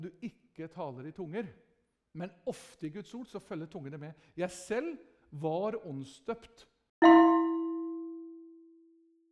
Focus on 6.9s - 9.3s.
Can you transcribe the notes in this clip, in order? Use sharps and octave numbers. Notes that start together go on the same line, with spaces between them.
E4 F5 C6